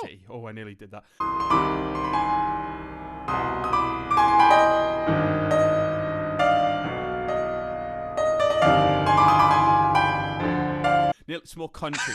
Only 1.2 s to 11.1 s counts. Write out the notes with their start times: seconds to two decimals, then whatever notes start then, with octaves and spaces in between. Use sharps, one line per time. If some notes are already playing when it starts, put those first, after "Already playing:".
Already playing: C2 C6 D#6
1.40 C6
1.50 C2 C3 D#3 B5 D6
1.95 C6
2.04 B5
2.13 G#5 C6
3.28 C2 B2 C6 D#6
3.64 D#6
3.73 B5 D6
4.11 D6
4.17 G#5 C6
4.28 G#5 C6
4.39 G5 B5
4.50 D#5 G5
5.07 G#1 G2 D#3
5.51 D#5
6.39 D5 F5
6.84 B1 B2
7.28 D#5
8.17 D#5
8.40 D5
8.50 D#5
8.62 G1 F2 C3 D#3 D5 F5
9.06 G#5 C6
9.17 B5 D6
9.28 C6 D#6
9.39 B5 D6
9.51 G#5 C6
9.95 G5 B5
10.40 D2 D3 F3
10.84 D5 F5